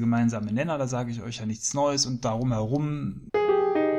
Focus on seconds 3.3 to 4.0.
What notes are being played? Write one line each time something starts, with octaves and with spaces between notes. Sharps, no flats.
G#4
G4
D#4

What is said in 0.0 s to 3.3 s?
gemeinsame Nenner, da sage ich euch ja nichts Neues. Und darum herum